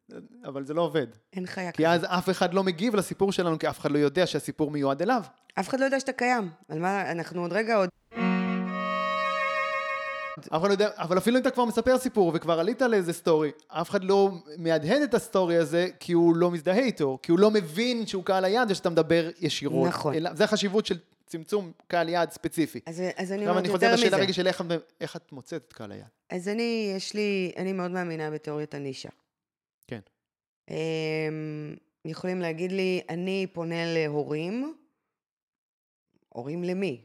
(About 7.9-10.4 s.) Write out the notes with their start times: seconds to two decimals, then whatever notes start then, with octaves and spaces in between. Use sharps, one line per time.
8.13 F#3 A#3
8.69 C#5 D#5